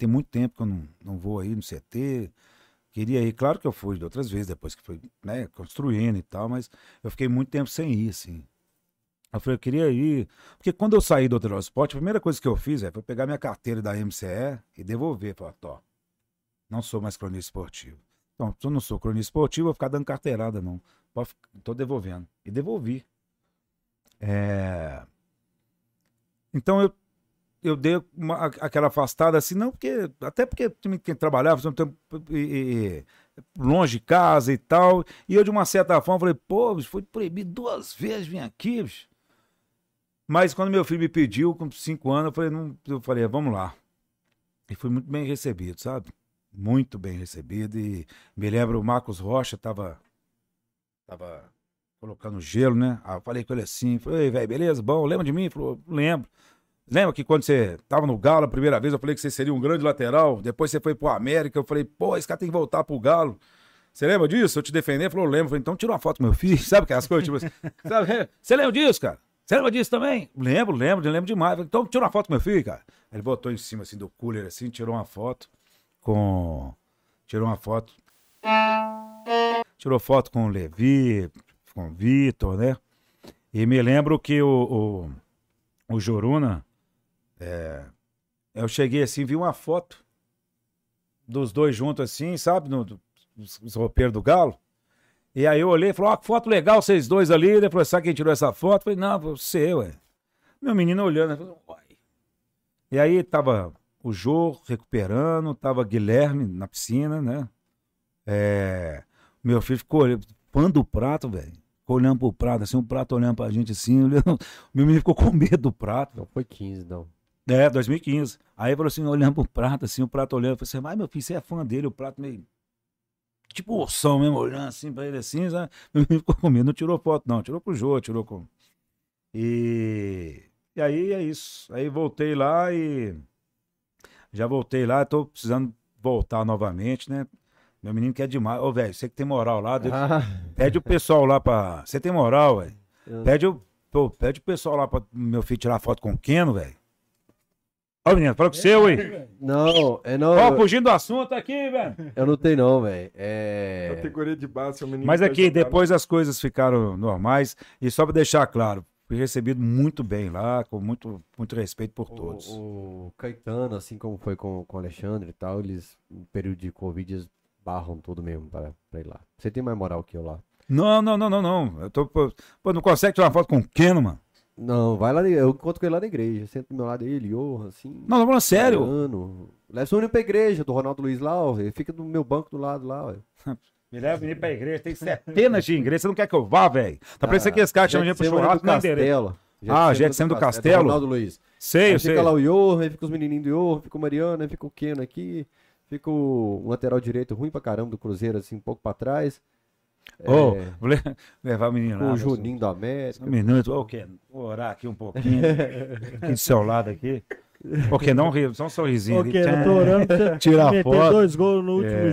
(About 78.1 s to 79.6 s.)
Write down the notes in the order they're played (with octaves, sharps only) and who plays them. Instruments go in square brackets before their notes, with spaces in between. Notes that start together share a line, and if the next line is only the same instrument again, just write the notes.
[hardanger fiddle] A3
A#3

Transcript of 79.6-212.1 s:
Tirou foto com o Levi, com o Vitor, né? E me lembro que o, o, o Joruna, é, eu cheguei assim, vi uma foto dos dois juntos assim, sabe? No, do- os, os roupeiros do Galo. E aí eu olhei e falei, ó, que foto legal vocês dois ali. Ele falou, sabe quem tirou essa foto? Eu falei, não, você, ué. Meu menino olhando, uai. E aí tava o Jô recuperando, tava Guilherme na piscina, né? É, meu filho ficou olhando, pano do prato, velho. Ficou olhando pro prato, assim, um prato olhando pra gente assim, olhando. Meu menino ficou com medo do prato. Não foi 15, não. É, 2015. Aí falou assim, olhando pro prato, assim, o prato olhando, eu falei assim, mas meu filho, você é fã dele, o prato meio. Tipo ursão mesmo, olhando assim pra ele assim, sabe? Meu menino ficou com medo, não tirou foto, não, tirou pro Jô, tirou com. E. E aí é isso. Aí voltei lá e. Já voltei lá, tô precisando voltar novamente, né? Meu menino quer demais. Ô, velho, você que tem moral lá, Ah, pede o pessoal lá pra. Você tem moral, velho? eu- Pede o, pô, pede o pessoal lá pra meu filho tirar foto com o Keno, velho. Ó, menino, fala com você, ué. Não, é não. Ó, fugindo do assunto aqui, velho. eu não tenho, não, velho. É. Categoria de base, seu menino. Mas vai aqui, depois as coisas ficaram normais. E só pra deixar claro, fui recebido muito bem lá, com muito, muito respeito por todos. O, o Caetano, assim como foi com, com o Alexandre e tal, eles, no período de Covid, eles barram tudo mesmo pra ir lá. Você tem mais moral que eu lá. Não, não, não, não, não. Eu tô, pô, não consegue tirar uma foto com o Keno, mano? Não, vai lá, eu encontro com ele lá na igreja. Sento do meu lado ele, Johan, assim. Não, não, falando sério. Leva seu menino pra igreja, do Ronaldo Luiz lá, ó. Ele fica do meu banco do lado lá, ó. Me leva o menino pra igreja, tem centenas de igrejas. Você não quer que eu vá, velho? Tá parecendo que esse cara chama a gente pro churrasco, do não é endereço. Ah, Getsêmani do Castelo? Ronaldo Luiz. Sei, Aí sei. fica lá o Johan, aí fica os menininhos do Johan, fica o Mariano, aí fica o Keno aqui, fica o, lateral direito ruim pra caramba do Cruzeiro, assim, um pouco pra trás. Ô, É, vou le- levar o menino lá. o né? Juninho da América. Um minuto, ô, Ken, vou orar aqui um pouquinho. aqui do seu lado aqui. Porque não ri, só um sorrisinho. Ok, eu tô orando pra você Tirar meter foto. dois gols no último É.